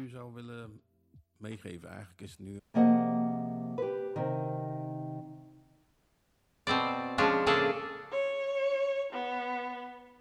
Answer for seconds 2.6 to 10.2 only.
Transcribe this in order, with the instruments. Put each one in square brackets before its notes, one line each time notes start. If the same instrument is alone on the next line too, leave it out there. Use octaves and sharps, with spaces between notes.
[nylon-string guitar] C3 F3 A#3 G#4 D#5 F#5
G4 B4
C3 D#3
[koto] B2 C4 C5 D5
F3 G#3 C#4 D4
A2 C#3 A#3 D4 G#4 A4
[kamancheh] C#5
B3